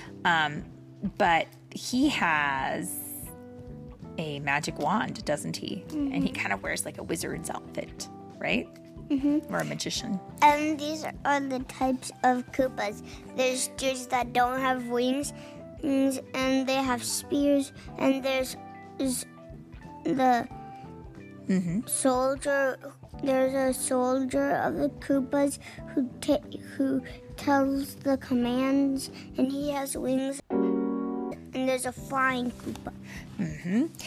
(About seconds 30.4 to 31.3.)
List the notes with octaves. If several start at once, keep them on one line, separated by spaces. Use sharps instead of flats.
G3 A#3 C#4 F#4